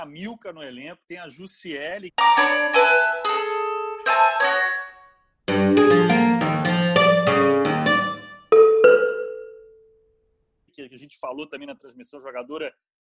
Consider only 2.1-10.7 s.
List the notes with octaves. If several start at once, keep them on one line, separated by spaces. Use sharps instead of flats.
A#5 D6
D4 C#5 D5 B5
B4 E5 G#5 A5
G#4 A4
C5 E5 G#5 A5
F#4 G4 C#5
G2
G#4
F3
A#3
D#2
F3
D5
C#3
D#2
D5
A4
B4